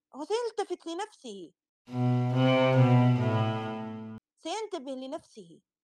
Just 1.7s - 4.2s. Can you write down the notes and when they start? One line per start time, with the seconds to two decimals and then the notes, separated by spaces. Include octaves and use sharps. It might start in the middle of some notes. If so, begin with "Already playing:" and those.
1.90 B2
2.33 C3
2.77 B2
3.19 A2